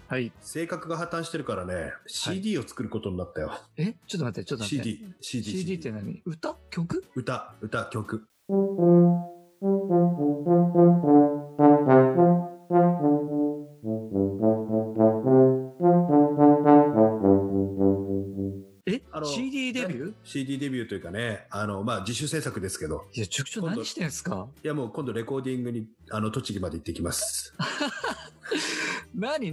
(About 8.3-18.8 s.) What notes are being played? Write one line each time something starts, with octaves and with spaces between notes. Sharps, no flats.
G3
F3
G3
F3
D3
F3
F3
D3
D3
C3
F3
F3
D3
D3
A2
G2
A2
A2
A2
C3
F3
D3
D3
D3
A2
G2
G2
G2
G2
G2